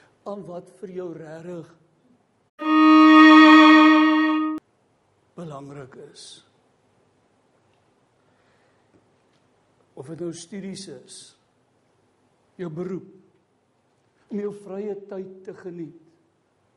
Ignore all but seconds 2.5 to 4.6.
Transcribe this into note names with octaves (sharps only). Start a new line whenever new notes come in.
D#4 C#6